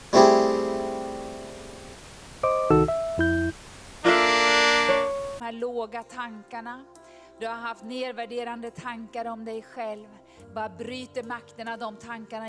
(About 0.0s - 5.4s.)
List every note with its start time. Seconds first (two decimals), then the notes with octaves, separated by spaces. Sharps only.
0.13 G3 A3 C4 E4 G4 G#4
2.43 C5 D#5 D6
2.70 C2 D#3 D#4 F#4 A4 E6
2.88 E5
3.18 F2 E4 G6
4.05 A#3 D4 F4 A4 E5
4.89 C#5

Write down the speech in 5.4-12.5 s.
här låga tankarna. Du har haft nedvärderande tankar om dig själv. Bara bryter makten av de tankarna